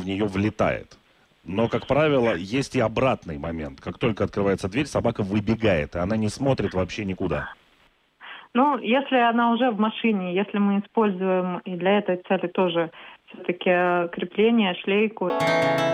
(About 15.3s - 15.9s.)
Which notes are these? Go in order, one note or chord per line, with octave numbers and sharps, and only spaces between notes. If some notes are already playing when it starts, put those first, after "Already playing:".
Already playing: A3 B3 C#4
E3
D#4
C#3
E4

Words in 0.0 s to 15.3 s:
в нее влетает. Но, как правило, есть и обратный момент. Как только открывается дверь, собака выбегает, и она не смотрит вообще никуда. Ну, если она уже в машине, если мы используем и для этой цели тоже все-таки крепление, шлейку,